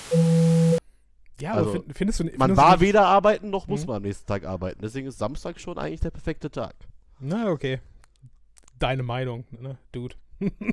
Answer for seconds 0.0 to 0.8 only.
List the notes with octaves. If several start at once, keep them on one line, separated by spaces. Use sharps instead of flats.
E3